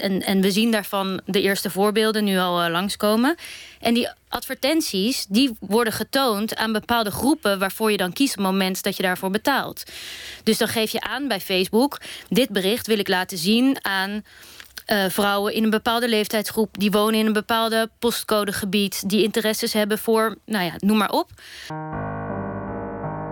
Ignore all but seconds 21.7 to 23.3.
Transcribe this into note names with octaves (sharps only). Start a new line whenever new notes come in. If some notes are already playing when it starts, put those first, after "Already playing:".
Already playing: D#3
G#1
G2
G#1
D#3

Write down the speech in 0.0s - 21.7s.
En, en we zien daarvan de eerste voorbeelden nu al uh, langskomen. En die advertenties die worden getoond aan bepaalde groepen waarvoor je dan kiest op het moment dat je daarvoor betaalt. Dus dan geef je aan bij Facebook: dit bericht wil ik laten zien aan. Uh, vrouwen in een bepaalde leeftijdsgroep... die wonen in een bepaalde postcodegebied... die interesses hebben voor, nou ja, noem maar op.